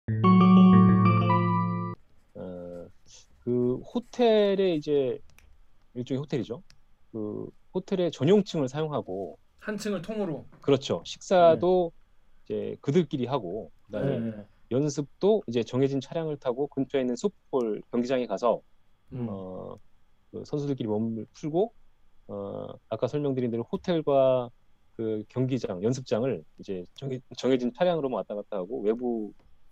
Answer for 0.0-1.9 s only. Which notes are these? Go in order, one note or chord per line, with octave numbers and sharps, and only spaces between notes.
A2
F#3 C#6
F#3 D6
F#3
A2
A2
F3 D6
D6
F3
B5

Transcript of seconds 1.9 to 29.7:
어, 그 호텔에 이제 일종의 호텔이죠. 그 호텔의 전용층을 사용하고 한 층을 통으로. 그렇죠. 식사도 이제 그들끼리 하고 그다음에 네. 연습도 이제 정해진 차량을 타고 근처에 있는 소프볼 경기장에 가서 음. 어, 그 선수들끼리 몸을 풀고 어, 아까 설명드린 대로 호텔과 그 경기장, 연습장을 이제 정해, 정해진 차량으로만 왔다 갔다 하고 외부